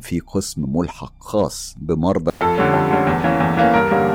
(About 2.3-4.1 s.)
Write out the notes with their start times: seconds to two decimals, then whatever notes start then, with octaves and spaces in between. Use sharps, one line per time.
2.41 F2 A4
2.57 D3 G3 C#4
2.74 F2
2.91 D3 G3 C#4
3.07 E2
3.24 E3 A#3 C#4
3.40 E2
3.57 E3 A#3 C#4
3.74 G2 A#4
3.91 D3 G3 A#3 C#4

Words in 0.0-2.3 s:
في قسم ملحق خاص بمرضى